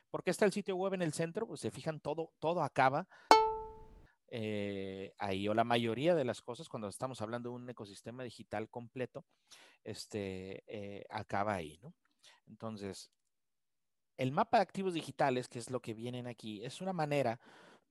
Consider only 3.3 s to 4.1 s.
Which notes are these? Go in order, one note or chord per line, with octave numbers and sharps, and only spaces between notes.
A4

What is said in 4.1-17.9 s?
eh, ahí, o la mayoría de las cosas, cuando estamos hablando de un ecosistema digital completo, este, eh, acaba ahí, ¿no? Entonces, el mapa de activos digitales, que es lo que vienen aquí, es una manera